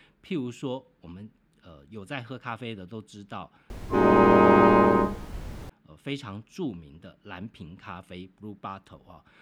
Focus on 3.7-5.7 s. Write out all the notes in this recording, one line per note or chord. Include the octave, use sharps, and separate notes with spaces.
F#2 A#2 G3 G#3 D#4 C6